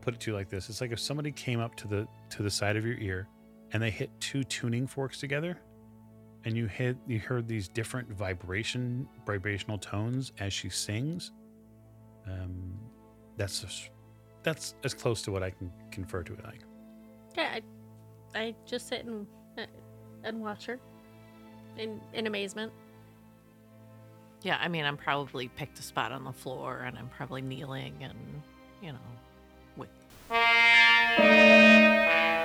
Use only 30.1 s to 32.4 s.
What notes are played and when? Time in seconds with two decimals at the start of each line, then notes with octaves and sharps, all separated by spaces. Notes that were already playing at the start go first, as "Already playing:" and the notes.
30.32 A#3
30.74 A6
31.18 A3 D#4 D5
31.50 E5 G6
32.07 E3